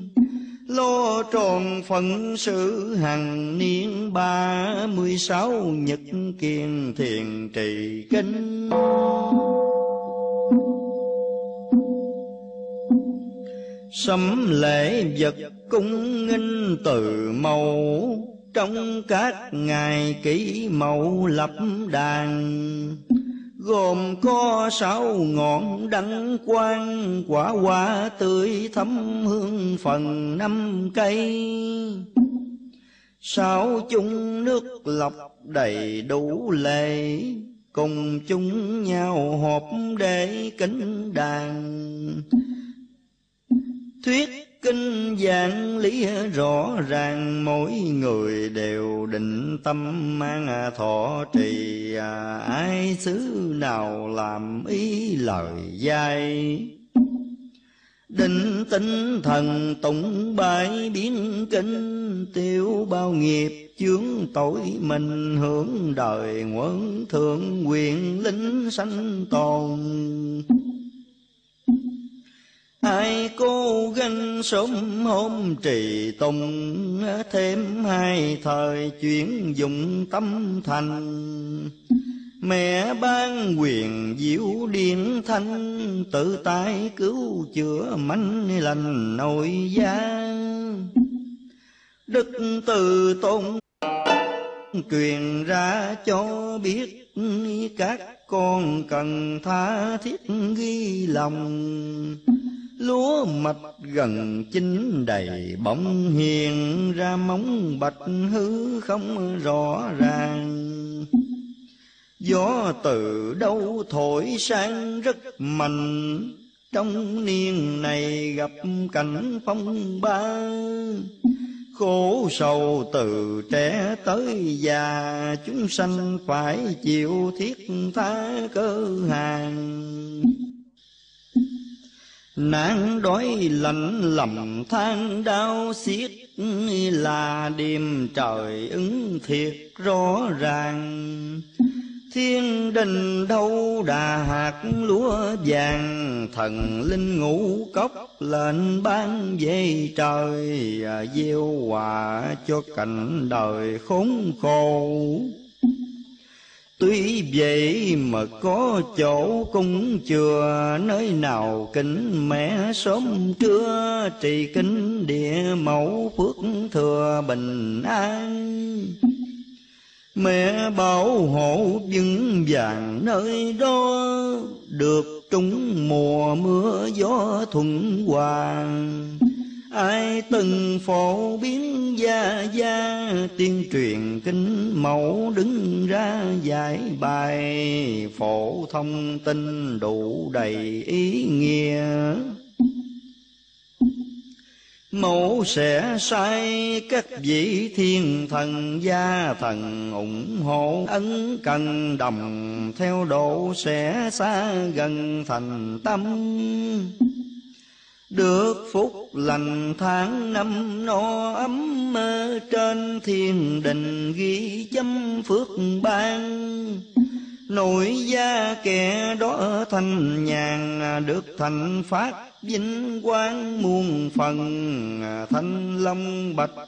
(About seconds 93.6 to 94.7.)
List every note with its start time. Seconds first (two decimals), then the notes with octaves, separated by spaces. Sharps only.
93.82 D#3
94.06 A#4 B4 E5 A5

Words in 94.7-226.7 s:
truyền ra cho biết Các con cần tha thiết ghi lòng. Lúa mạch gần chín đầy, bỗng hiền ra móng bạch hư không rõ ràng. Gió từ đâu thổi sang rất mạnh Trong niên này gặp cảnh phong ba. Khổ sầu từ trẻ tới già, Chúng sanh phải chịu thiết tha cơ hàng. Nạn đói lạnh lầm than, đau xiết Là đêm trời ứng thiệt rõ ràng. Thiên đình đâu đà hạt lúa vàng, Thần linh ngũ cốc lệnh ban về trời à, Gieo hòa cho cảnh đời khốn khổ. Tuy vậy mà có chỗ cung chùa Nơi nào kính mẹ sớm trưa Trì kính địa mẫu phước thừa bình an. Mẹ bảo hộ vững vàng nơi đó, Được trúng mùa mưa gió thuận hoàng Ai từng phổ biến gia gia, Tiên truyền kinh mẫu đứng ra giải bài, Phổ thông tin đủ đầy ý nghĩa. Mẫu sẽ sai các vị thiên thần, gia thần ủng hộ ấn cần đồng, Theo độ sẽ xa gần thành tâm được phúc lành tháng năm, no ấm mơ Trên thiên đình ghi chấm phước ban. Nội gia kẻ đó thanh nhàn, Được thành phát vinh quang muôn phần. Thanh long bạch